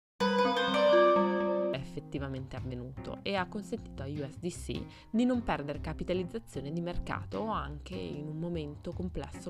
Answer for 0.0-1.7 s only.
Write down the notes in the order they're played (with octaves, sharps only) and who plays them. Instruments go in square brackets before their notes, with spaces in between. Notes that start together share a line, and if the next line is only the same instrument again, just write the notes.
[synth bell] G3 [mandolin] B4
[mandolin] B4
[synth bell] C4
[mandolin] C5
[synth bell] G3
[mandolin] D5
[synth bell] F4
G3
G3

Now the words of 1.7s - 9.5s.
è effettivamente avvenuto e ha consentito a USDC di non perdere capitalizzazione di mercato anche in un momento complesso